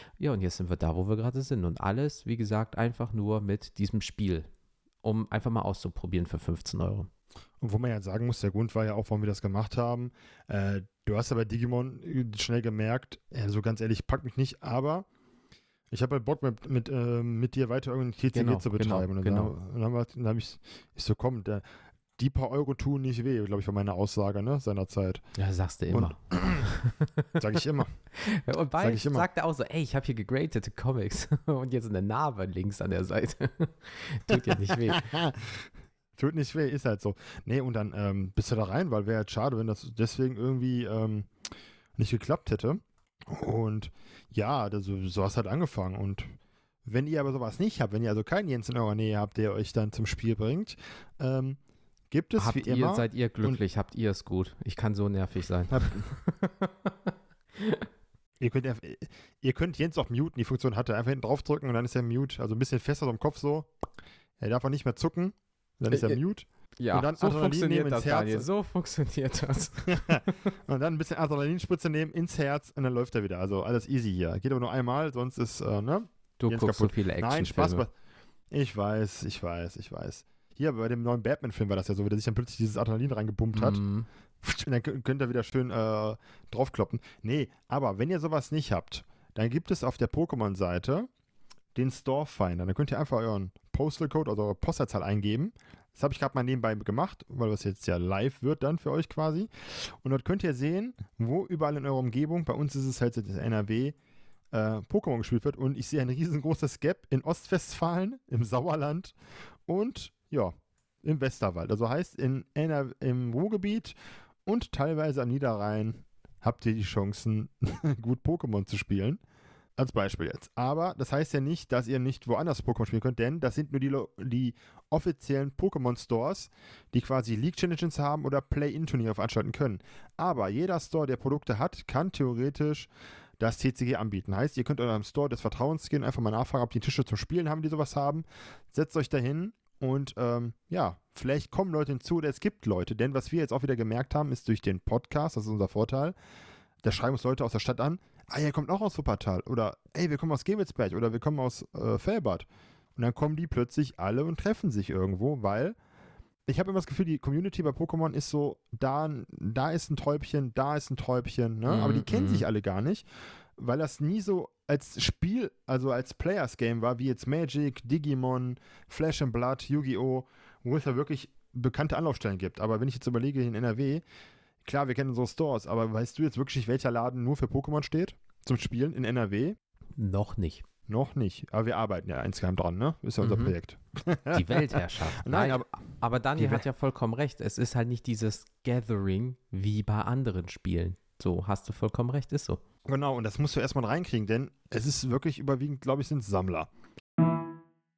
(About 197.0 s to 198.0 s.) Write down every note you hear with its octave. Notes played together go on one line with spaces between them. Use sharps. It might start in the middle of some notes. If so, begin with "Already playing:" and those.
E3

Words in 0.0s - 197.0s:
Ja, und jetzt sind wir da, wo wir gerade sind. Und alles, wie gesagt, einfach nur mit diesem Spiel um einfach mal auszuprobieren für 15 Euro. Und wo man ja sagen muss, der Grund war ja auch, warum wir das gemacht haben. Äh, du hast ja bei Digimon schnell gemerkt, äh, so ganz ehrlich, pack mich nicht, aber ich habe halt Bock mit, mit, äh, mit dir weiter irgendwie TCG genau, zu betreiben. Genau, und dann, genau. dann, dann habe ich, ich so, komm, der, die paar Euro tun nicht weh, glaube ich, war meine Aussage, ne, seinerzeit. Ja, sagst du immer. sag ich immer. Und bald sag sagt er auch so, ey, ich habe hier gegradete Comics und jetzt eine Narbe links an der Seite. Tut dir nicht weh. Tut nicht weh, ist halt so. Nee, und dann ähm, bist du da rein, weil wäre halt schade, wenn das deswegen irgendwie ähm, nicht geklappt hätte. Und ja, das, so hast halt angefangen. Und wenn ihr aber sowas nicht habt, wenn ihr also keinen Jens in eurer Nähe habt, der euch dann zum Spiel bringt, ähm, Gibt es habt wie ihr, immer. Seid ihr glücklich? habt ihr es gut? Ich kann so nervig sein. ihr, könnt, ihr könnt Jens auch muten. Die Funktion hat er. Einfach hinten draufdrücken und dann ist er mute. Also ein bisschen fester so im Kopf so. Er darf auch nicht mehr zucken. Dann ist er äh, mute. Ja, und dann so funktioniert das, Daniel. So funktioniert das. und dann ein bisschen Adrenalinspritze nehmen ins Herz und dann läuft er wieder. Also alles easy hier. Geht aber nur einmal, sonst ist, äh, ne? Du Jens guckst kaputt. so viele Action Nein, Spaß. Ich weiß, ich weiß, ich weiß. Hier bei dem neuen Batman-Film war das ja so, wie der sich dann plötzlich dieses Adrenalin reingepumpt hat. Mhm. Und dann könnt ihr wieder schön äh, draufkloppen. Nee, aber wenn ihr sowas nicht habt, dann gibt es auf der Pokémon-Seite den Store Finder. Dann könnt ihr einfach euren Postal Code oder eure Postleitzahl eingeben. Das habe ich gerade mal nebenbei gemacht, weil das jetzt ja live wird dann für euch quasi. Und dort könnt ihr sehen, wo überall in eurer Umgebung, bei uns ist es halt das NRW, äh, Pokémon gespielt wird. Und ich sehe ein riesengroßes Gap in Ostwestfalen, im Sauerland und ja, im Westerwald. Also heißt, in NR im Ruhrgebiet und teilweise am Niederrhein habt ihr die Chancen, gut Pokémon zu spielen. Als Beispiel jetzt. Aber das heißt ja nicht, dass ihr nicht woanders Pokémon spielen könnt, denn das sind nur die, die offiziellen Pokémon Stores, die quasi League Challenges haben oder Play-In-Turniere veranstalten können. Aber jeder Store, der Produkte hat, kann theoretisch das TCG anbieten. Heißt, ihr könnt eurem Store des Vertrauens gehen, einfach mal nachfragen, ob die Tische zum Spielen haben, die sowas haben. Setzt euch dahin und ähm, ja, vielleicht kommen Leute hinzu oder es gibt Leute. Denn was wir jetzt auch wieder gemerkt haben, ist durch den Podcast, das ist unser Vorteil, da schreiben uns Leute aus der Stadt an, ah, ihr kommt auch aus Wuppertal oder ey, wir kommen aus Gebelsberg oder wir kommen aus äh, Felbert. Und dann kommen die plötzlich alle und treffen sich irgendwo, weil ich habe immer das Gefühl, die Community bei Pokémon ist so, da, da ist ein Träubchen, da ist ein Träubchen, ne? Mhm, aber die kennen mhm. sich alle gar nicht, weil das nie so als Spiel, also als Players Game war, wie jetzt Magic, Digimon, Flash and Blood, Yu-Gi-Oh!, wo es ja wirklich bekannte Anlaufstellen gibt. Aber wenn ich jetzt überlege, in NRW, klar, wir kennen unsere Stores, aber weißt du jetzt wirklich, welcher Laden nur für Pokémon steht? Zum Spielen in NRW? Noch nicht. Noch nicht. Aber wir arbeiten ja insgeheim dran, ne? Ist ja unser Mhm. Projekt. Die Weltherrschaft. Nein, aber- aber Daniel hat ja vollkommen recht. Es ist halt nicht dieses Gathering wie bei anderen Spielen. So, hast du vollkommen recht, ist so. Genau, und das musst du erstmal reinkriegen, denn es ist wirklich überwiegend, glaube ich, sind Sammler.